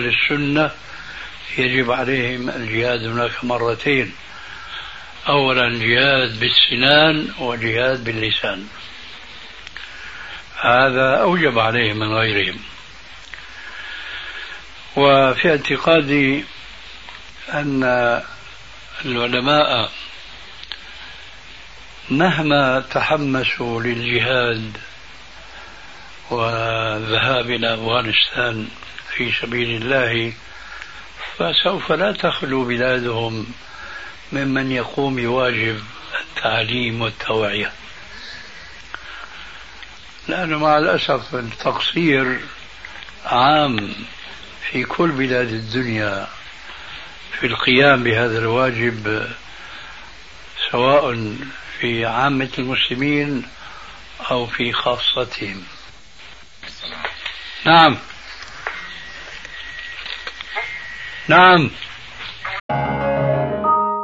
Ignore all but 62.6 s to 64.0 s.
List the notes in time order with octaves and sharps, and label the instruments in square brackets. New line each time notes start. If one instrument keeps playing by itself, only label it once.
[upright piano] C#2 [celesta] D#5 G#5
[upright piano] C#2
C#4
[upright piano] C#3 [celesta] D#5
[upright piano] D#2 [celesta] D#5
[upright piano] G#3
[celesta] D#5
[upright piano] G#3 [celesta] A#5 D#6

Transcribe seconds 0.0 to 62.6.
السنة يجب عليهم الجهاد هناك مرتين. أولا جهاد بالسنان وجهاد باللسان. هذا أوجب عليهم من غيرهم. وفي اعتقادي أن العلماء مهما تحمسوا للجهاد والذهاب إلى أفغانستان في سبيل الله فسوف لا تخلو بلادهم ممن يقوم بواجب التعليم والتوعية. لأنه مع الأسف التقصير عام في كل بلاد الدنيا. في القيام بهذا الواجب سواء في عامة المسلمين أو في خاصتهم. نعم. نعم.